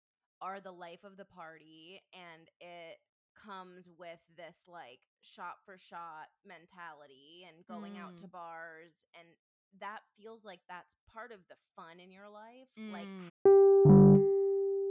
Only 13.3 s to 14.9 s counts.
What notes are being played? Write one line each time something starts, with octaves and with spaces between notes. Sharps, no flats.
G4
D3 G3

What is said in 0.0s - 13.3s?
are the life of the party and it comes with this like shot for shot mentality and going out to Mm. bars and that feels like that's part of the fun in your life like Mm.